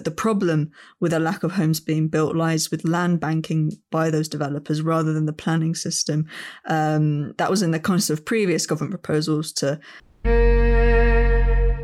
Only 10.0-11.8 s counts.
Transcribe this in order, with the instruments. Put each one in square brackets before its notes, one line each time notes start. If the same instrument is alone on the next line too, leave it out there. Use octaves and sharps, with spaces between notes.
[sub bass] F#1 [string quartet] A#3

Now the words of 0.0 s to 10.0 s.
the problem with a lack of homes being built lies with land banking by those developers rather than the planning system. Um, that was in the context of previous government proposals to